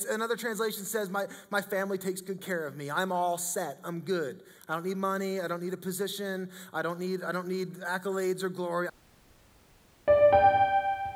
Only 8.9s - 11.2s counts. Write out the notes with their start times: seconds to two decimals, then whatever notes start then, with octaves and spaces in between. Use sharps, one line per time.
10.08 D5
10.33 G5